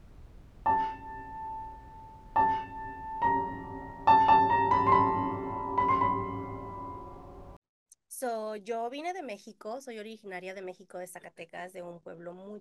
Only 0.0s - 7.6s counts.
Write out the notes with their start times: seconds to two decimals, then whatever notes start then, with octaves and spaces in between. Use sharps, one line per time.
0.66 A5
2.36 A5
3.22 A#5
4.07 A5
4.28 A5
4.50 A#5
4.71 B5
4.87 C6
4.92 B5
5.78 B5
5.88 C6
6.01 B5